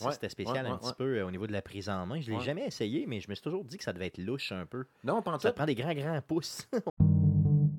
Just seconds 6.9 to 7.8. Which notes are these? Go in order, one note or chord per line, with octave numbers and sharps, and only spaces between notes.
G2 D#3 G3
D3
D3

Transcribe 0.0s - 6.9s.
Ouais, C'était spécial ouais, un petit peu au niveau de la prise en main. Je l'ai Ouais. jamais essayé, mais je me suis toujours dit que ça devait être louche un peu. Non, pas Ça prend des grands, grands pouces.